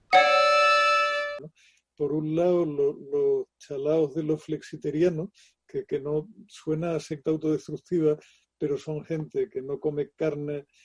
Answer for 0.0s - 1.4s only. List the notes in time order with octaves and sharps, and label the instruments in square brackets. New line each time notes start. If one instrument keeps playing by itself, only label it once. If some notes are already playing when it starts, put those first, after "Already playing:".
[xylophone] C#5 F#5 [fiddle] D5 [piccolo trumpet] E6